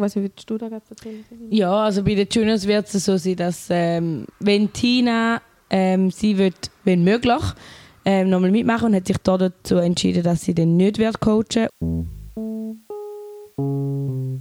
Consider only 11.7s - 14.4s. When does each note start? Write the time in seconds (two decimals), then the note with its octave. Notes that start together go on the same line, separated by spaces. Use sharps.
11.82 E2
12.06 G#1
12.37 A3
12.90 G#4
13.58 C#3
14.08 C3